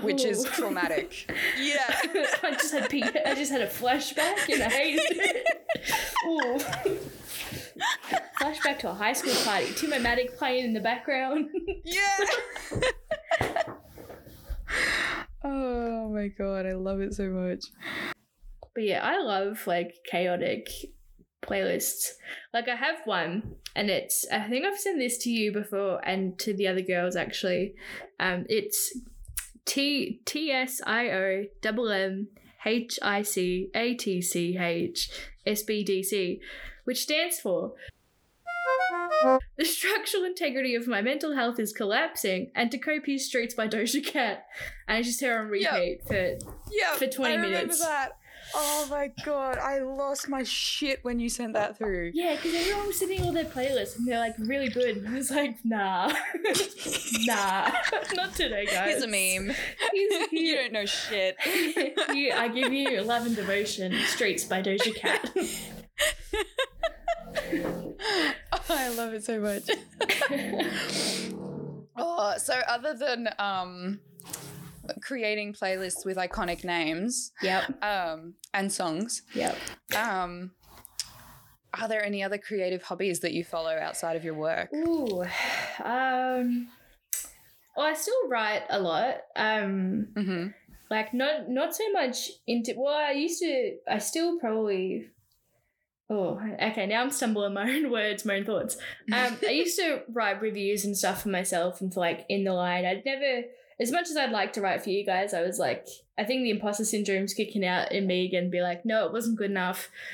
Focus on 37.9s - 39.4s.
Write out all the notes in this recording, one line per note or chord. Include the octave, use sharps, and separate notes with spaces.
F5
C5
F#5
F4
D#5
C4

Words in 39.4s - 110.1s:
The Structural Integrity of My Mental Health is Collapsing and to Cope Streets by Doja Cat. And it's just her on repeat for Yeah. For 20 I remember minutes. that. Oh my god, I lost my shit when you sent that through. Yeah, because everyone was sending all their playlists and they're like really good. And I was like, nah, nah, not today, guys. Here's a meme. Here's, you don't know shit. here, I give you Love and Devotion, Streets by Doja Cat. Oh, I love it so much. oh, so other than um creating playlists with iconic names yep, um and songs, yep. um are there any other creative hobbies that you follow outside of your work? Ooh, um, well, I still write a lot. Um, hmm like not not so much into. Well, I used to. I still probably. Oh, okay. Now I'm stumbling my own words, my own thoughts. Um, I used to write reviews and stuff for myself and for like in the line. I'd never, as much as I'd like to write for you guys, I was like, I think the imposter syndrome's kicking out in me again. Be like, no, it wasn't good enough.